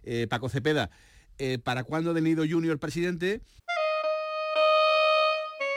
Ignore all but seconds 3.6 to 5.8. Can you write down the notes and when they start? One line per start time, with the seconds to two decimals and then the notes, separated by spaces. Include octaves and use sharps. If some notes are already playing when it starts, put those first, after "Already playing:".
3.69 F5
3.77 D#5
4.03 D#5
4.56 D#5
5.61 C#5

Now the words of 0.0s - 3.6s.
Paco Cepeda, ¿para cuándo Del Nido Junior presidente?